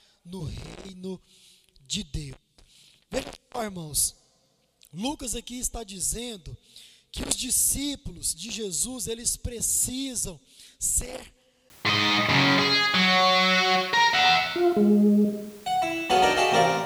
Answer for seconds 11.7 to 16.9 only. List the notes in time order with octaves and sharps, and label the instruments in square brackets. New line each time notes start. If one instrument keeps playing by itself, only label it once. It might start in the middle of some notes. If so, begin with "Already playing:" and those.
[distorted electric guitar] G#2 D#5
F#2 C#3
G#4
F#3
A#4
E5 F#5
[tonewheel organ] F4
G#3
[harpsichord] F#5
E4
F#3 B3 G#4 A4 B4 F5
D4 D#4 A4 A#4 D5 D#5
F#4 G#4 A4 E5 F5 G5
A1 C4 A#4 D5 F5